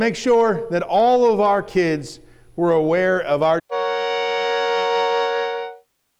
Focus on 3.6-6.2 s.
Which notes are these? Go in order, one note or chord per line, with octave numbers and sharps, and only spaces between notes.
A#4 C#5 F#5